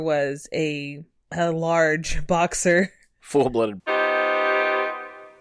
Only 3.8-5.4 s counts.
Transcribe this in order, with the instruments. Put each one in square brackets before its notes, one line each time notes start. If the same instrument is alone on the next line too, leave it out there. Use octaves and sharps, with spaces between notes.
[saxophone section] B3 D#4 F4 G4 C5